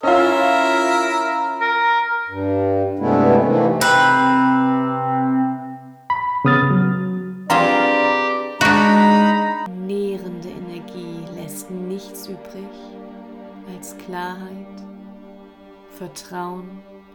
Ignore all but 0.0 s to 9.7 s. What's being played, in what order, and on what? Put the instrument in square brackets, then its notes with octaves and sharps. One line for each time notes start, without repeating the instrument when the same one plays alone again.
[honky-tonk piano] C#4 F4 [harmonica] E4 A#4 E5
[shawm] A#4
[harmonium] G2
G2 C3 G#3 A3 B3 E4
C3 D#3 E3 A3 A#3
[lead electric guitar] C3 C4 [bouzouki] B4
[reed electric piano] B5
C#3 B3 D#6 F6 A6
F#3
[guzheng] C4 F4 G#4 [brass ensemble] D4 B4 D5 [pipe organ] G4 [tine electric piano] A#5
[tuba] G#3 [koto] D4 F#4 [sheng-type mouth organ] D#4 B5 [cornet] A#5